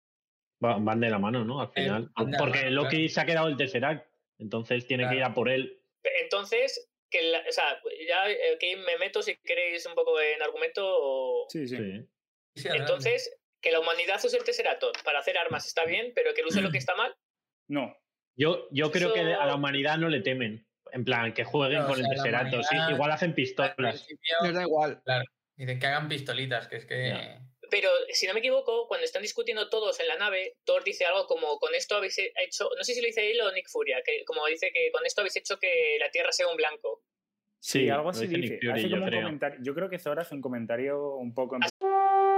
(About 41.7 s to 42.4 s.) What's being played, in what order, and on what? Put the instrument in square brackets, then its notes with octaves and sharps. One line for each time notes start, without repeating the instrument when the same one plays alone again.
[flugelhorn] G4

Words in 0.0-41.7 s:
Va- Van de la mano, ¿no? Al Eh, final. Porque mano, Loki claro. se ha quedado el Tesseract. Entonces tiene que ir Claro. a por él. Entonces, que la- o sea, ya eh, aquí me meto si queréis un poco en argumento. o- Sí, sí. Entonces, que la humanidad use el Tesserato para hacer armas está bien, pero que el use lo que está mal. No. Yo, yo creo que a la humanidad no le temen. En plan, que jueguen No, o con sea, el la Tesserato. Sí, igual hacen pistolas. principio, Les da igual. dicen que hagan pistolitas, que es que... Pero si no me equivoco, cuando están discutiendo todos en la nave, Thor dice algo como con esto habéis hecho, no sé si lo dice él o Nick Furia, que como dice que con esto habéis hecho que la Tierra sea un blanco. Sí, Sí, algo así dice dice. Nick Fury, Hace yo como un creo. comentario. Yo creo que Thor hace un comentario un poco en plan.